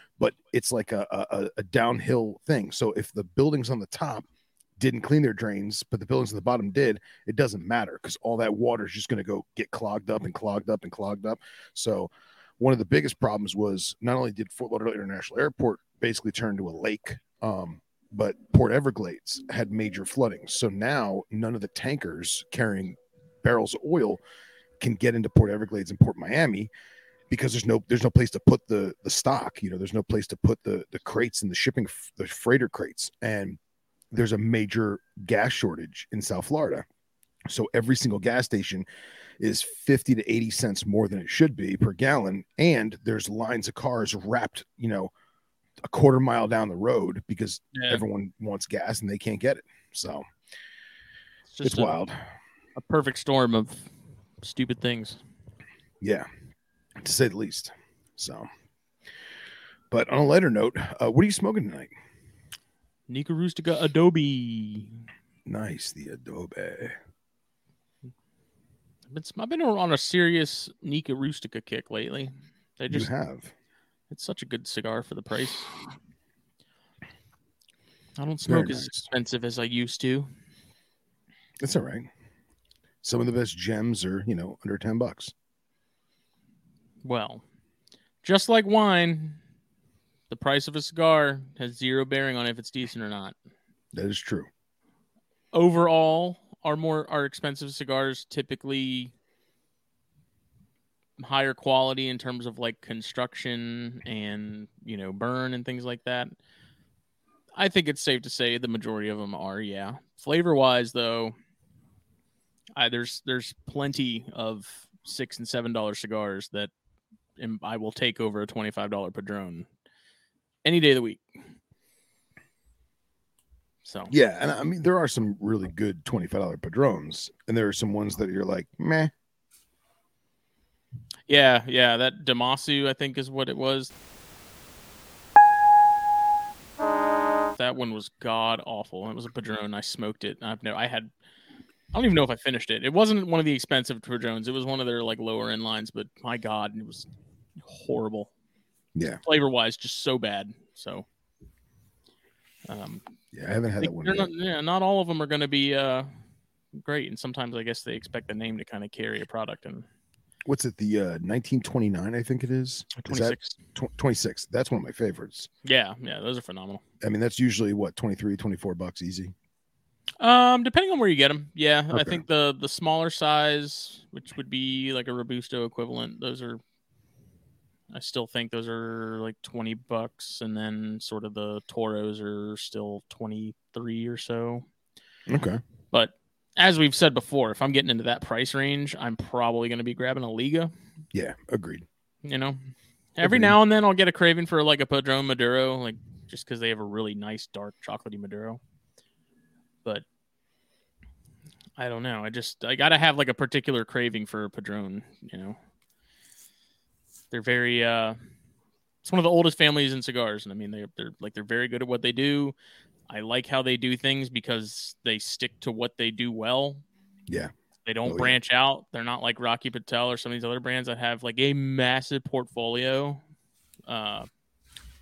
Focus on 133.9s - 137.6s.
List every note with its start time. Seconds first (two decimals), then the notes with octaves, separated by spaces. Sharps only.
135.36 G#5
136.80 G#3 D4 D#4